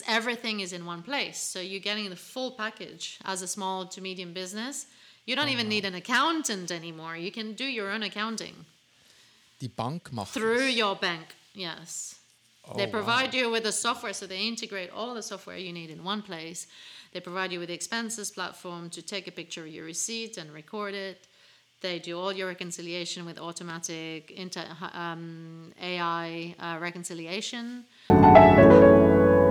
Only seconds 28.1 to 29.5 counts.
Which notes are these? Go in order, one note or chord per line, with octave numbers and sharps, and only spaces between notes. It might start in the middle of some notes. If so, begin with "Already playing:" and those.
Already playing: G#1 F#2 D3 F#3 A3 F#5 A5
F#5 A5
E5 G#5
F#2 E3 A3 C#5
B4
C#5